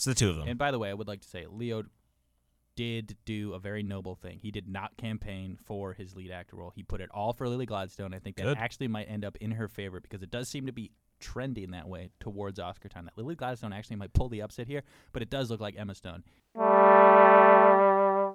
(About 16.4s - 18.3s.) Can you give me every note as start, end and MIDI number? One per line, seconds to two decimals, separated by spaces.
16.58 18.28 55
16.58 17.78 57